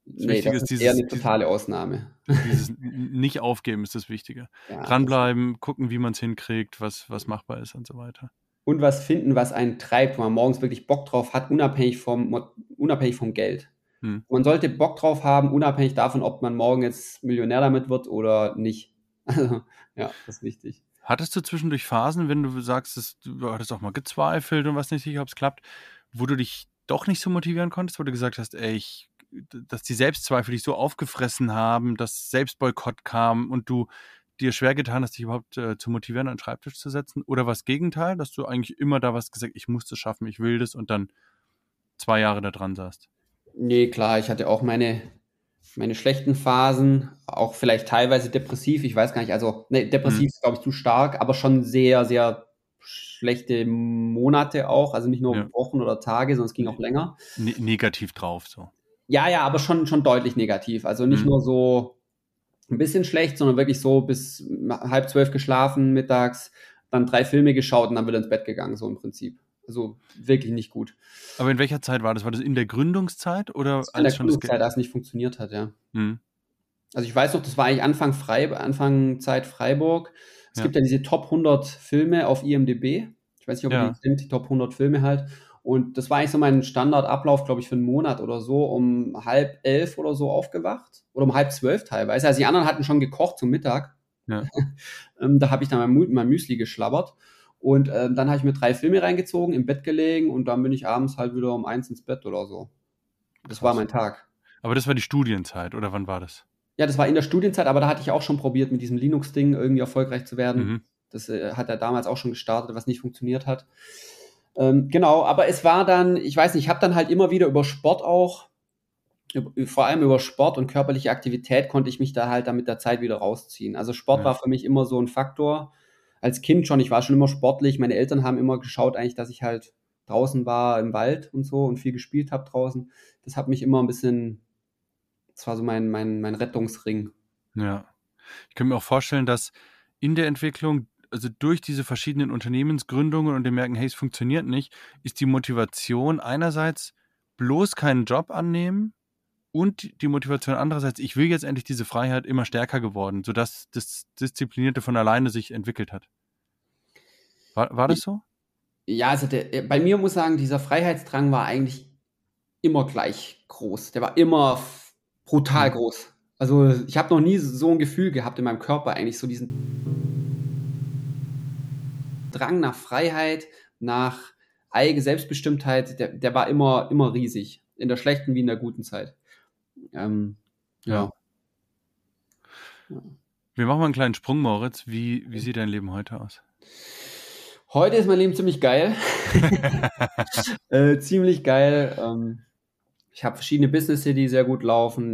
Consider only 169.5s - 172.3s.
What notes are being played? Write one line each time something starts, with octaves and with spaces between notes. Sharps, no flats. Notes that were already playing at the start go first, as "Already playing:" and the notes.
Already playing: A#2 C#3
C3 D#3